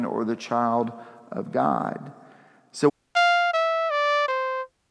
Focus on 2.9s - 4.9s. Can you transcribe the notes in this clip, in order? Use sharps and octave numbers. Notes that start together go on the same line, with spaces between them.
F5
E5
D5
C5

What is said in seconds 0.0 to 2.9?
or the child of God. So,